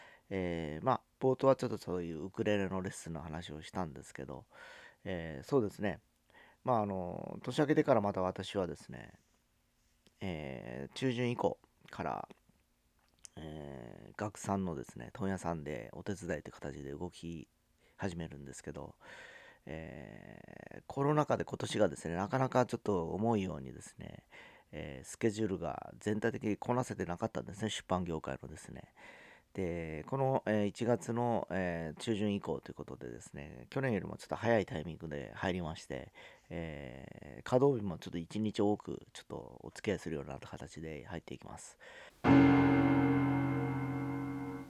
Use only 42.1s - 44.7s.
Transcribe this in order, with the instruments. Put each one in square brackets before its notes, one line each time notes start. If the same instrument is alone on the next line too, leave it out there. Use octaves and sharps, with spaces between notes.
[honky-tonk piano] F1 C2 F#2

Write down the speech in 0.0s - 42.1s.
え、まあ冒頭はちょっとそういうウクレレのレッスンの話をしたんですけど、えー、そうですねまああの年明けてからまた私はですね、えー、中旬以降から、えー、学さんのですね問屋さんでお手伝いという形で動き始めるんですけど、えー、コロナ禍で今年がですねなかなかちょっと思うようにですね、えー、スケジュールが全体的にこなせてなかったんですね、出版業界のですね。で、この、1月の、中旬以降ということでですね、去年よりもちょっと早いタイミングで入りまして、え稼働日もちょっと1日多くちょっとお付き合いするような形で入っていきます。